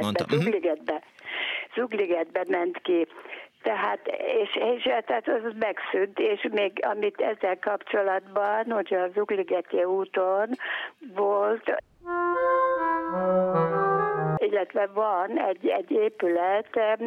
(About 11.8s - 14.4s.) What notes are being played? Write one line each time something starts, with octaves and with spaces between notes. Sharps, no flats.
F4
C5
E4
F#3
E3
G4
G#4
D#3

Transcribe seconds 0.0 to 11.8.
mondtam. Zugligetbe, Zugligetbe ment ki. Tehát, és, és tehát az megszűnt, és még amit ezzel kapcsolatban, hogy az Ugligeti úton volt,